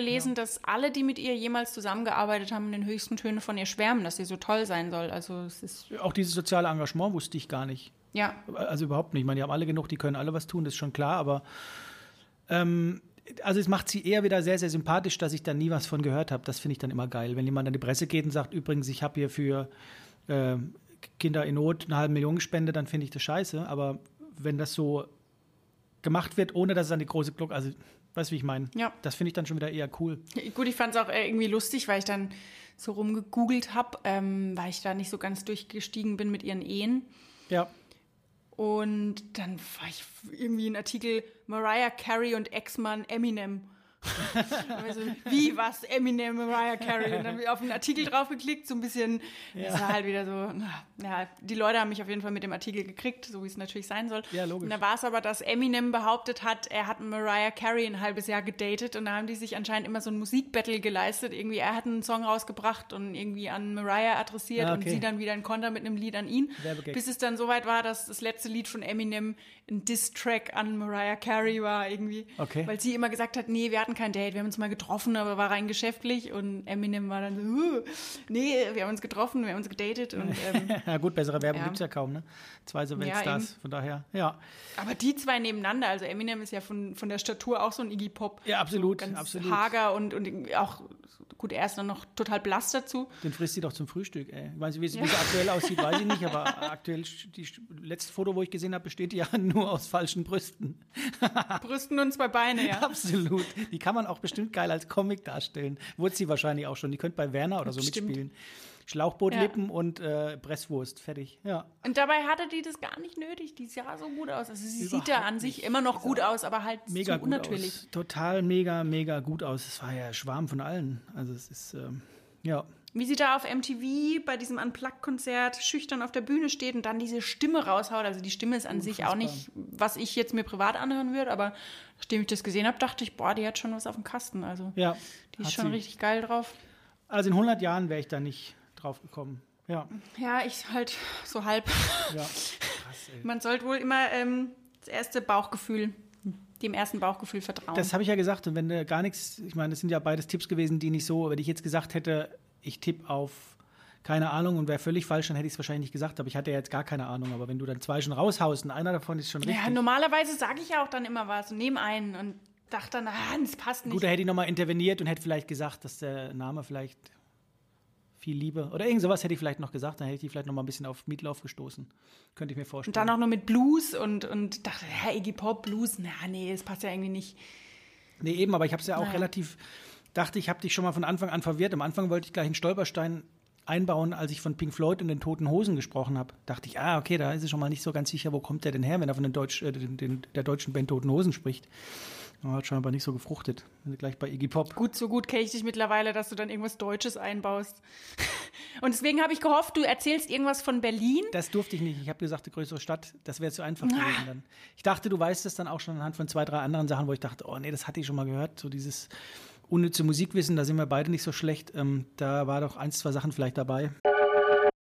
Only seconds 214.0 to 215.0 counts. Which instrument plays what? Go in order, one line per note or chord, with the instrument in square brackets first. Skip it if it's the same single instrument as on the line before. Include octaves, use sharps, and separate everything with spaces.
[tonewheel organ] G#4 D5 F#5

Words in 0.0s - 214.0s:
gelesen, dass alle, die mit ihr jemals zusammengearbeitet haben, in den höchsten Tönen von ihr schwärmen, dass sie so toll sein soll. Also es ist, Ja. Auch dieses soziale Engagement wusste ich gar nicht. Ja, Also überhaupt nicht. Ich meine, die haben alle genug, die können alle was tun, das ist schon klar, aber ähm, also es macht sie eher wieder sehr, sehr sympathisch, dass ich da nie was von gehört habe. Das finde ich dann immer geil. Wenn jemand an die Presse geht und sagt, übrigens, ich habe hier für äh, Kinder in Not eine halbe Million gespendet, dann finde ich das scheiße. Aber wenn das so gemacht wird, ohne dass es an die große Glocke, also weißt du, wie ich meine? Ja. Das finde ich dann schon wieder eher cool. Gut, ich fand es auch irgendwie lustig, weil ich dann so rumgegoogelt habe, ähm, weil ich da nicht so ganz durchgestiegen bin mit ihren Ehen. Ja. Und dann war ich irgendwie ein Artikel Mariah Carey und Ex-Mann Eminem. also, wie was Eminem, Mariah Carey und dann hab ich auf einen Artikel draufgeklickt, so ein bisschen, das war halt wieder so, na, ja, die Leute haben mich auf jeden Fall mit dem Artikel gekriegt, so wie es natürlich sein soll. Ja, logisch. Und da war es aber, dass Eminem behauptet hat, er hat Mariah Carey ein halbes Jahr gedatet und da haben die sich anscheinend immer so ein Musikbattle geleistet. Irgendwie, er hat einen Song rausgebracht und irgendwie an Mariah adressiert Ah, und okay. sie dann wieder ein Konter mit einem Lied an ihn. Bis es dann soweit war, dass das letzte Lied von Eminem ein Diss-Track an Mariah Carey war irgendwie. Okay. Weil sie immer gesagt hat, nee, wir hatten kein Date, wir haben uns mal getroffen, aber war rein geschäftlich und Eminem war dann so, "Huh, nee, wir haben uns getroffen, wir haben uns gedatet und ähm, ja gut, bessere Werbung Ja. gibt's ja kaum, ne? Zwei so Ja, Weltstars, eben. von daher, ja. aber die zwei nebeneinander, also Eminem ist ja von, von der Statur auch so ein Iggy Pop. Ja, absolut, so ganz absolut. hager und, und auch, gut, er ist dann noch total blass dazu. Den frisst sie doch zum Frühstück, ey. Ich weiß nicht, wie sie, wie sie aktuell aussieht, weiß ich nicht, aber aktuell, die letzte Foto, wo ich gesehen habe, besteht ja nur aus falschen Brüsten. Brüsten und zwei Beine, ja. Absolut. Die kann man auch bestimmt geil als Comic darstellen. Wurde sie wahrscheinlich auch schon. Die könnte bei Werner oder so Stimmt. mitspielen. Schlauchbootlippen und äh, Presswurst, fertig. Ja. Und dabei hatte die das gar nicht nötig. Die sah so gut aus. Also sie Überhaupt sieht ja an sich nicht. immer noch gut aus, aber halt Mega so gut unnatürlich. aus. Total mega, mega gut aus. Es war ja Schwarm von allen. Also es ist, ähm, ja. Wie sie da auf MTV bei diesem Unplugged-Konzert schüchtern auf der Bühne steht und dann diese Stimme raushaut. Also die Stimme ist an sich auch nicht, was ich jetzt mir privat anhören würde, aber nachdem ich das gesehen habe, dachte ich, boah, die hat schon was auf dem Kasten. Also Ja. die ist schon sie. richtig geil drauf. Also in 100 Jahren wäre ich da nicht drauf gekommen. Ja. Ja, ich halt so halb. Ja. Krass, ey. Man sollte wohl immer ähm, das erste Bauchgefühl, dem ersten Bauchgefühl vertrauen. Das habe ich ja gesagt. Und wenn du gar nichts, ich meine, das sind ja beides Tipps gewesen, die nicht so, wenn ich jetzt gesagt hätte, ich tippe auf keine Ahnung und wäre völlig falsch, dann hätte ich es wahrscheinlich nicht gesagt. Aber ich hatte ja jetzt gar keine Ahnung. Aber wenn du dann zwei schon raushaust und einer davon ist schon richtig. ja, normalerweise sage ich ja auch dann immer was und nehme einen und dachte dann, ah, das passt nicht. Gut, da hätte ich nochmal interveniert und hätte vielleicht gesagt, dass der Name vielleicht viel Liebe oder irgend sowas hätte ich vielleicht noch gesagt. Dann hätte ich vielleicht noch mal ein bisschen auf Mietlauf gestoßen. Könnte ich mir vorstellen. Und dann auch nur mit Blues und, und dachte, ja, Iggy Pop, Blues, na nee, das passt ja irgendwie nicht. Nee, eben, aber ich habe es ja auch Naja. relativ, dachte ich, habe dich schon mal von Anfang an verwirrt. Am Anfang wollte ich gleich einen Stolperstein einbauen, als ich von Pink Floyd und den Toten Hosen gesprochen habe. Dachte ich, ah, okay, da ist es schon mal nicht so ganz sicher, wo kommt der denn her, wenn er von den Deutsch, äh, den, den, der deutschen Band Toten Hosen spricht. Aber hat scheinbar nicht so gefruchtet. Gleich bei Iggy Pop. Gut, so gut kenne ich dich mittlerweile, dass du dann irgendwas Deutsches einbaust. Und deswegen habe ich gehofft, du erzählst irgendwas von Berlin. Das durfte ich nicht. Ich habe gesagt, die größere Stadt, das wäre zu einfach gewesen dann. Ich dachte, du weißt es dann auch schon anhand von zwei, drei anderen Sachen, wo ich dachte, oh nee, das hatte ich schon mal gehört. So dieses unnütze Musikwissen, da sind wir beide nicht so schlecht. Ähm, da war doch eins, zwei Sachen vielleicht dabei.